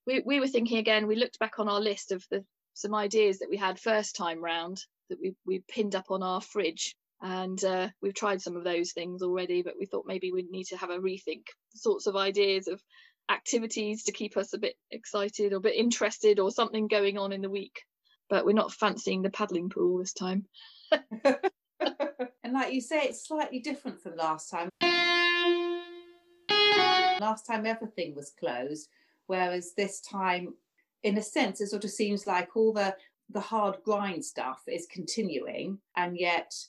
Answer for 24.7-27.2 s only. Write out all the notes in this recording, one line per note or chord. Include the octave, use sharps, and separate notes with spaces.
F4
G#4
G#4
F#4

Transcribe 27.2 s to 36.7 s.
Last time everything was closed, whereas this time, in a sense, it sort of seems like all the the hard grind stuff is continuing and yet